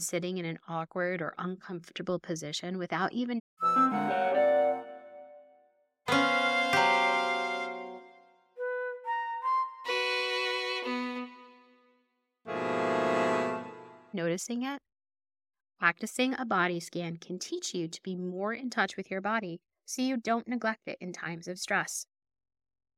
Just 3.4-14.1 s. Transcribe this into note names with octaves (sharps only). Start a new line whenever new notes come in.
B2 F3 E6
C4
D3 G#3 A#4 F5 F#5
G4 C#5
A#2 C4 D5 F#5
B3 C#4 C5 F5
F#3 G4
B4
A#5
C6
F#4 B4
B3
G#2 B2 F3 A3 A#3 G#4